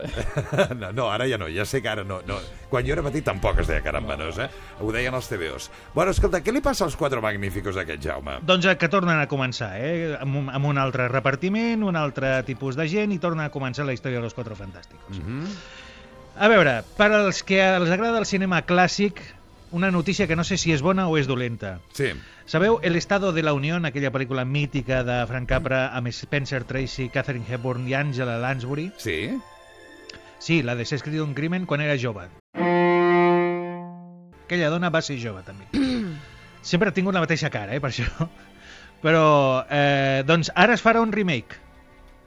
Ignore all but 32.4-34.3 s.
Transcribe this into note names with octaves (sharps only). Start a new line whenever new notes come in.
F3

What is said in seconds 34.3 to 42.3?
Aquella dona va ser jove, també. Sempre ha tingut la mateixa cara, eh, per això. Però, eh, doncs, ara es farà un remake.